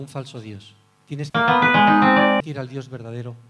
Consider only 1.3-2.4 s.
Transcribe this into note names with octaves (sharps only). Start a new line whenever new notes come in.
A#3
B3
B4
G#3
D#4
C4
D5